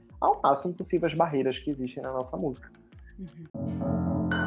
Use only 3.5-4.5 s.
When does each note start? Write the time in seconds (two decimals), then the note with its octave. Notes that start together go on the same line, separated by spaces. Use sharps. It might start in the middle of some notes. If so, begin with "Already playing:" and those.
3.54 F1
3.81 F1
4.07 F1
4.31 F#6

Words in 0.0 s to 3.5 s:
ao máximo possível as barreiras que existem na nossa música. Uhum.